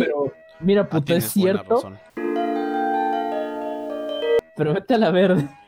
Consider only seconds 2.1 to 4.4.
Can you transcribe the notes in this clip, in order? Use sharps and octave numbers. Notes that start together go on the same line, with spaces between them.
A#3 D4 F4 A4
F5
G5
G5
A5
F5
D#5
D#5
D5
D5
A#4